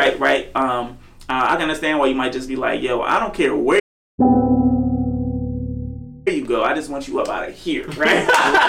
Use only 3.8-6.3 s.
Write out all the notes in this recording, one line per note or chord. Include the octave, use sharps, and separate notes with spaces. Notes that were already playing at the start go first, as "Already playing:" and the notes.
D1 B3 C4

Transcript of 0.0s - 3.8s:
Right. Right. Um. Uh, I can understand why you might just be like, "Yo, I don't care where